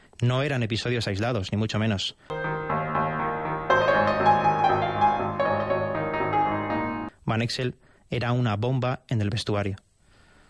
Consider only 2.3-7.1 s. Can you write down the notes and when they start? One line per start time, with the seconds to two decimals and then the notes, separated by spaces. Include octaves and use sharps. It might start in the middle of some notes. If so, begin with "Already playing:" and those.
Already playing: D#3 C5
2.44 D#3
2.69 D#2
2.95 D#2
3.19 D#3
3.45 D#3
3.70 G#1 C5
3.81 D#5
3.88 C#5
3.94 G#2
4.07 D#5
4.20 G#1
4.26 G#5
4.44 D#3 G#5
4.59 G#5
4.64 G5
4.69 G#1
4.82 F5
4.95 G#2
5.01 G#5
5.19 G#1
5.40 C#5
5.45 G#2 D#5
5.60 D#5
5.70 G#1 C#5
5.95 D#3 D#4
6.14 D#4
6.20 G#1
6.33 G#4
6.45 G#2
6.51 D#4
6.70 A#2 D#4